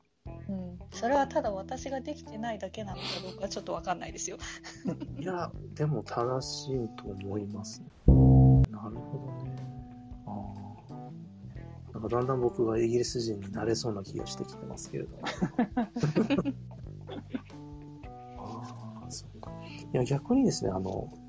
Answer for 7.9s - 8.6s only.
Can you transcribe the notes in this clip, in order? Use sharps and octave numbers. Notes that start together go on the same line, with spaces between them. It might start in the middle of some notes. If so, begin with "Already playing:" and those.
C2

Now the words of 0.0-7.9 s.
うん。それはただ私ができてないだけなのかどうかちょっとわかんないですよ。いや、でも正しいと思いますね。